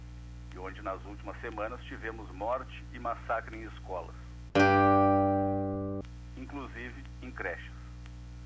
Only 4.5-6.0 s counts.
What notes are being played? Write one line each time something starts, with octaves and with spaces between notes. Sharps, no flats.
G2 G4